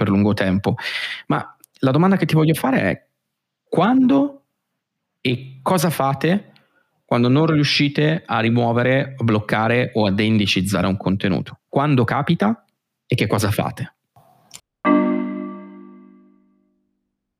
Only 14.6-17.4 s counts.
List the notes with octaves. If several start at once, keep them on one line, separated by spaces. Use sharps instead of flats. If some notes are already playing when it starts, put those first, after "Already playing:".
G3 B3 D4 F4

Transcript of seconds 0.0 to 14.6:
per lungo tempo. Ma la domanda che ti voglio fare è quando e cosa fate quando non riuscite a rimuovere, a bloccare o a deindicizzare un contenuto? Quando capita e che cosa fate?